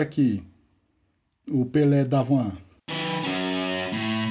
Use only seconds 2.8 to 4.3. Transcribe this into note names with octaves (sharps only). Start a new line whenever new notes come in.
D#3 B4
C#4 F#4
A2